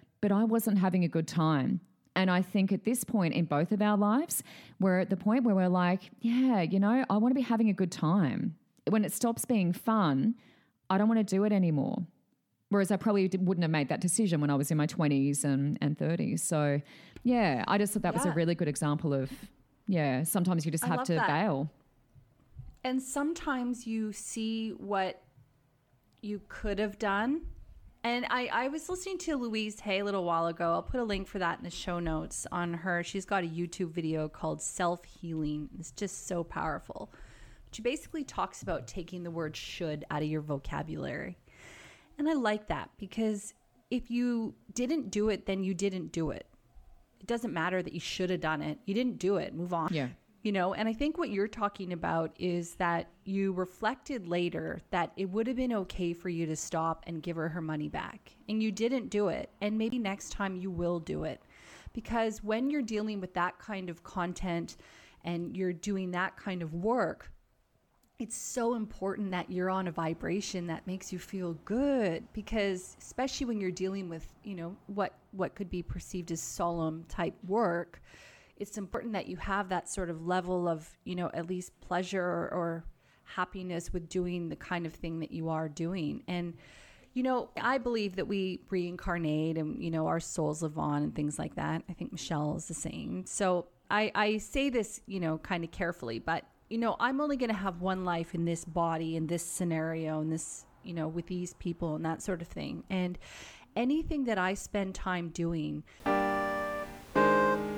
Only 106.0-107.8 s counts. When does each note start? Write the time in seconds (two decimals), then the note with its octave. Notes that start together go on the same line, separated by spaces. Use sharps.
106.06 G3 A#3 D4 G4 D5
107.15 D#3 G#3 D4 C5